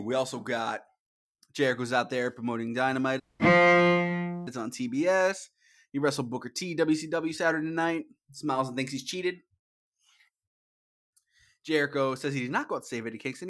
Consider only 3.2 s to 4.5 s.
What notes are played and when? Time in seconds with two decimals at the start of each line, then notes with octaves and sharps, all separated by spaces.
3.43 F3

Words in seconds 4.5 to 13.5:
It's on TBS. He wrestled Booker T WCW Saturday night. Smiles and thinks he's cheated. Jericho says he did not go out to save Eddie Kingston.